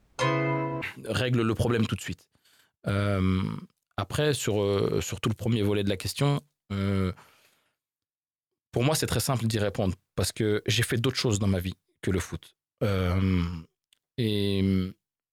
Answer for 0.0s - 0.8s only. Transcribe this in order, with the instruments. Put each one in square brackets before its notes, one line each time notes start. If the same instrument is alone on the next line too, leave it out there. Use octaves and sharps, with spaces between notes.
[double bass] C#3 E4 [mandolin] B3 C5 C6